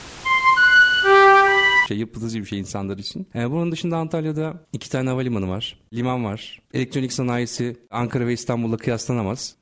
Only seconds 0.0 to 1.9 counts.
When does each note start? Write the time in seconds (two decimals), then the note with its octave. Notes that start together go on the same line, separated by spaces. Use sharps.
0.25 C6
0.56 F#6
1.04 G4
1.47 B5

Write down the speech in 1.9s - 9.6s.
şey, yıpratıcı bir şey insanlar için. Yani bunun dışında Antalya'da iki tane havalimanı var, liman var. Elektronik sanayisi Ankara ve İstanbul'la kıyaslanamaz.